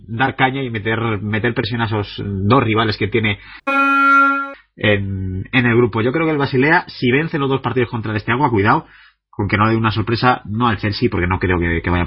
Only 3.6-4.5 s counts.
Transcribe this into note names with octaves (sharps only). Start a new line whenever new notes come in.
C#4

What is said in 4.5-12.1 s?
en, en el grupo. Yo creo que el Basilea, si vence los dos partidos contra el este Agua, cuidado, con que no dé una sorpresa, no al Chelsea, porque no creo que, vaya a